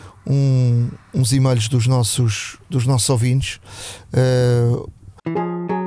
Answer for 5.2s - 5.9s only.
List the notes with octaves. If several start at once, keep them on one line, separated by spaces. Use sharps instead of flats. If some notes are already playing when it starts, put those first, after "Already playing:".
E3
F3 G#4
F#3 G#4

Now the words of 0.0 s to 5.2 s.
um, uns e-mails dos nossos, dos nossos ouvintes. Uh,